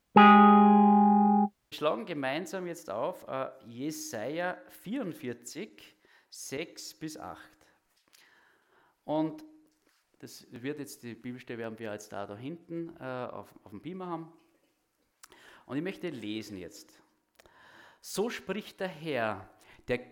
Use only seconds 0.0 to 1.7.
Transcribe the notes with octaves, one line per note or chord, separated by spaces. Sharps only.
G#3 G4 G#4